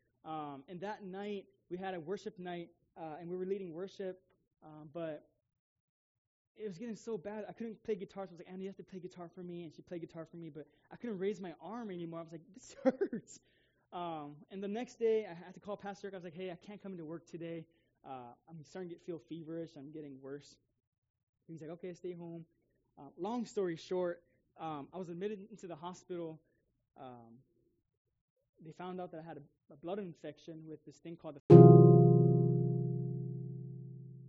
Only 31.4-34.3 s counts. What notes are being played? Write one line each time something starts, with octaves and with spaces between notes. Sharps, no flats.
C3 E3 F#3 F4 G#4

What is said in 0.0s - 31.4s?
Um, and that night, we had a worship night, uh, and we were leading worship, um, but it was getting so bad. I couldn't play guitar. So I was like, Annie, you have to play guitar for me. And she played guitar for me, but I couldn't raise my arm anymore. I was like, this hurts. Um, and the next day, I had to call Pastor. I was like, hey, I can't come into work today. Uh, I'm starting to get, feel feverish. I'm getting worse. He's like, okay, stay home. Uh, long story short, um, I was admitted into the hospital. Um, they found out that I had a, a, blood infection with this thing called the